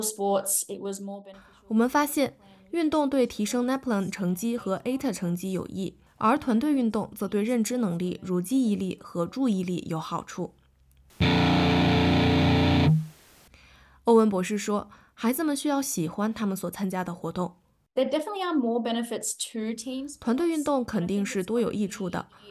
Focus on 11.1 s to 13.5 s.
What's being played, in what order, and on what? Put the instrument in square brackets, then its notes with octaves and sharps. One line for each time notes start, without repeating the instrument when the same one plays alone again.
[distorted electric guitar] F2 D3